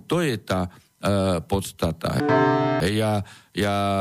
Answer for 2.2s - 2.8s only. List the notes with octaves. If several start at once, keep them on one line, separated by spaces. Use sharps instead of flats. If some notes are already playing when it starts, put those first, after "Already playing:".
Already playing: D3
C3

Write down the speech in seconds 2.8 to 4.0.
Hej. Ja, ja